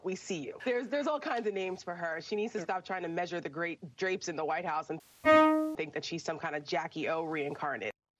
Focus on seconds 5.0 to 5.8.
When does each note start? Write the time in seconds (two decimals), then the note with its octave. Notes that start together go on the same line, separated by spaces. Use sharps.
5.25 D#4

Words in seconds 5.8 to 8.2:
think that she's some kind of Jackie O reincarnate.